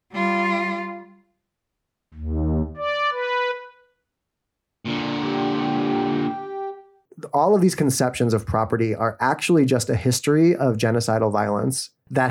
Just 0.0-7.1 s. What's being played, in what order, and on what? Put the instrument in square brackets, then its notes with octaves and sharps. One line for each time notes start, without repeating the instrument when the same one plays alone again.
[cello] G3 F4
[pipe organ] D#2
D5
B4
[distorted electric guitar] A#2 D3
[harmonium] G4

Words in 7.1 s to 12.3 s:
all of these conceptions of property are actually just a history of genocidal violence that